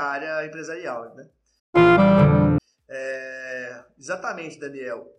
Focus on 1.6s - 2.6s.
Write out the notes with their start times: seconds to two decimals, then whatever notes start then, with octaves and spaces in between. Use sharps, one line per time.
1.75 A#1 E3 F4 F5
1.97 G3 D6 E6 G6
2.17 F2 B2 D3
2.32 G3